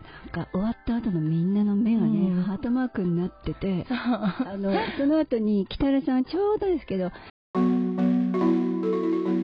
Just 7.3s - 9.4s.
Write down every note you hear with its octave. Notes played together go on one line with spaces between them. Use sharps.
F#3 B3 F#4
F#3 B3
F#4
F#3 B3 E4
F#3 B3 A4
F#4
E4
F#4
F#3 B3 E4